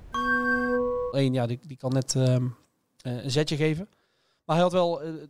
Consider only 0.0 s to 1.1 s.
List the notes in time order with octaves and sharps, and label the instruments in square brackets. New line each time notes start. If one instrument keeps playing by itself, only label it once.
[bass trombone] B3 [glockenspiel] C#6 [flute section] G6
[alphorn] B4